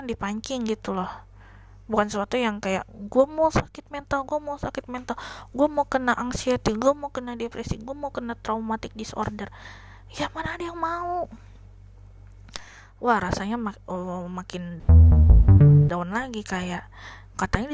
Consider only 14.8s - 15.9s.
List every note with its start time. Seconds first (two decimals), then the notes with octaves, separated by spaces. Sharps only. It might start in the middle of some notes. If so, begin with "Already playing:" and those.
14.89 E2
15.12 D#2
15.29 A1
15.48 G2
15.60 D3